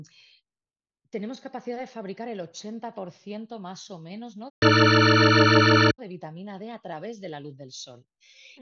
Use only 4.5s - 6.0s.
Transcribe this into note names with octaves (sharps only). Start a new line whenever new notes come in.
A2 D#4 A4 D5 F6 F#6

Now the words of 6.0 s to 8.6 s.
de vitamina D a través de la luz del sol